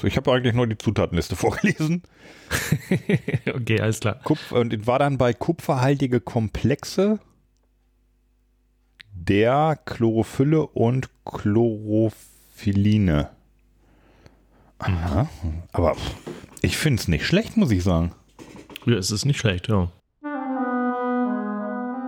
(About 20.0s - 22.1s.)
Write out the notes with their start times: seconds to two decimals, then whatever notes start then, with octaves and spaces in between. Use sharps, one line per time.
20.24 D4
20.35 C4
20.47 C4
20.57 B3
20.91 B3
21.25 G#3
21.59 B3
21.92 C4